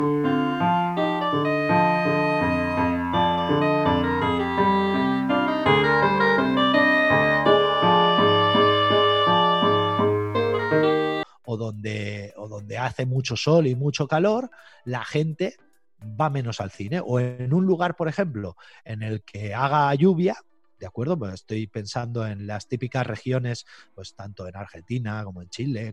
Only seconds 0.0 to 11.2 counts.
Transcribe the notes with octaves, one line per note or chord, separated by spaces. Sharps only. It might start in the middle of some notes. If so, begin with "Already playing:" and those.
Already playing: D3
C4 F4
F3
D#4 G4
D5
D3
D#5
F3
D3
F2
F2
F3 D5
D5
D3
D#5
F2 D5
A#4
F2 G#4
G4
G3
C3
D4 F4
D#4
D2 G#4
A#4
G3 C5
A#4
C3 C5
D5
D4 D#5
D2
G#3 D5
F3
G#2
G#2
G#3
F3
G#2
G#2
A#3 C5
G#4
A#4
D#3
G4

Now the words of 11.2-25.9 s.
o donde, o donde hace mucho sol y mucho calor, la gente va menos al cine. O en un lugar, por ejemplo, en el que haga lluvia, ¿de acuerdo? Pues estoy pensando en las típicas regiones, pues tanto en Argentina como en Chile,